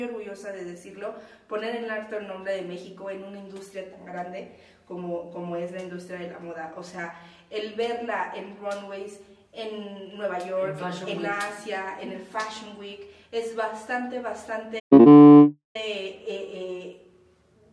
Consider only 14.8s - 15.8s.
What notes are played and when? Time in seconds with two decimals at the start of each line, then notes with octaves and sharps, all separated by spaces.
14.92 C#3
14.99 A#2
15.06 D3